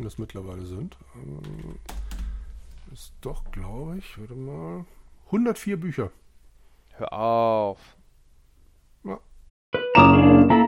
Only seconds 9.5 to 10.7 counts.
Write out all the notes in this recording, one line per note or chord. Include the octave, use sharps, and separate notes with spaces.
B4
F#1 C#4 A#5 D6 D#6 E7
A#3 D4 G#4
A#3 E4 A4 A#5